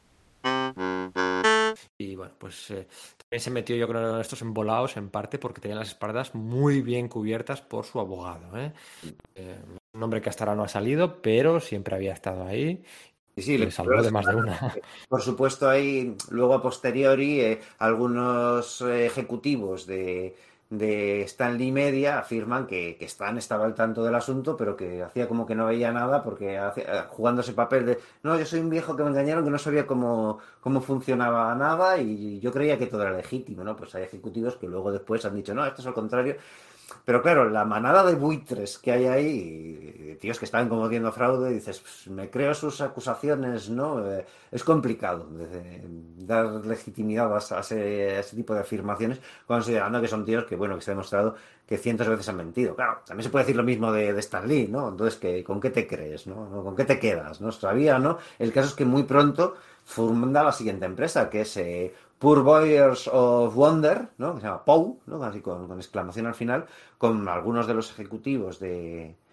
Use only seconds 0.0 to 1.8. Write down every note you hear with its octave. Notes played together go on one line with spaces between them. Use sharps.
C3
F#2
F#2
A3